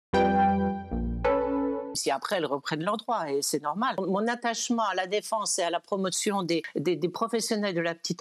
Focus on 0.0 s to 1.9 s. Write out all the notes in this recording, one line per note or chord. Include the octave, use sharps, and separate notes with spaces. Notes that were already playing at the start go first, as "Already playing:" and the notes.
F2 G3 B4 G5
A#1
C#4 A4 B4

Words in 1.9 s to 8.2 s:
si après elles reprennent leur droit et c'est normal. Mon attachement à la défense et à la promotion des, des professionnels de la petite